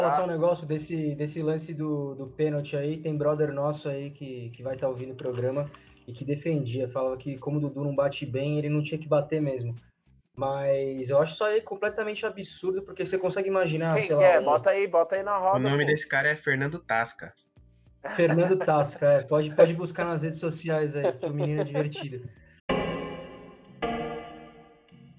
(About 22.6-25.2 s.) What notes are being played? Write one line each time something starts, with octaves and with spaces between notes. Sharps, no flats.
A1 B2 G#3 C4
D#3 A#3 D4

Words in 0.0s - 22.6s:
falar só um negócio desse, desse lance do, do pênalti aí? Tem brother nosso aí que, que vai estar ouvindo o programa e que defendia, falava que como o Dudu não bate bem, ele não tinha que bater mesmo. Mas eu acho isso aí completamente absurdo, porque você consegue imaginar, Quem sei lá, um- Bota aí, bota aí na roda. O nome pô. desse cara é Fernando Tasca. Fernando Tasca, é, pode, pode buscar nas redes sociais aí, que o menino é divertido.